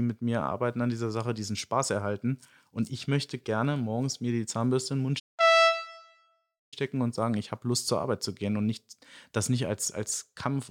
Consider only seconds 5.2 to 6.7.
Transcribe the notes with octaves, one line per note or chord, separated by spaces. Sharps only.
E5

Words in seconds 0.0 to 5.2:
mit mir arbeiten an dieser Sache, diesen Spaß erhalten. Und ich möchte gerne morgens mir die Zahnbürste in den Mund